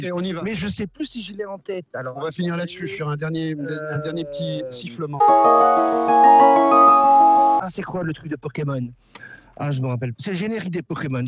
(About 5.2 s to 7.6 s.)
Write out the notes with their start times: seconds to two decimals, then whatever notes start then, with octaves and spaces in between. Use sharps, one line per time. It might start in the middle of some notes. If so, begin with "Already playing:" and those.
Already playing: G#4 A#4
5.28 E4 C#5
5.44 A#3 D#5
5.60 A#3 F#5
5.77 E4
5.92 A#3
6.07 A#3 G#5
6.24 C#4 A#5
6.39 C#4 B5
6.56 E4 C#6
6.71 A#3 D#6
6.87 C#4 E6
7.03 C#4
7.20 E4
7.36 C#4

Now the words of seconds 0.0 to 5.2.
Et on y va. Mais je sais plus si je l'ai en tête. Alors, On va finir là-dessus sur un dernier, un dernier petit sifflement.